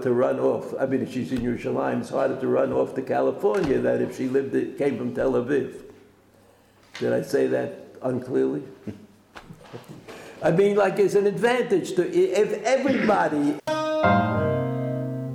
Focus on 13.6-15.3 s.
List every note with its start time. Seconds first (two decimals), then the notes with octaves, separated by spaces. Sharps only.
13.67 D#4
14.03 A2 G3 C5 F5
14.34 C3 A#3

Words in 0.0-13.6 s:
her to run off. I mean, if she's in Yerushalayim, it's harder to run off to California than if she lived, came from Tel Aviv. Did I say that unclearly? I mean, like, it's an advantage to, if everybody